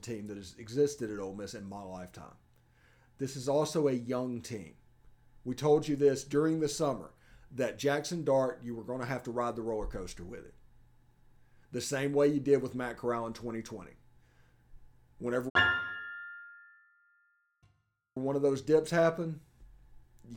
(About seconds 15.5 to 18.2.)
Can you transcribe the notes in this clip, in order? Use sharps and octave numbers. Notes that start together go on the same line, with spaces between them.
F6 G#6 A6 F7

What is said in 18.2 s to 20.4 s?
one of those dips happen, you